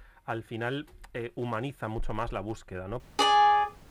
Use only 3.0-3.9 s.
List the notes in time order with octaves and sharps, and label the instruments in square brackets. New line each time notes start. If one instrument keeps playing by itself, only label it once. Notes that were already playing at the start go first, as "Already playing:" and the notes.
[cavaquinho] G#4 D5 G#5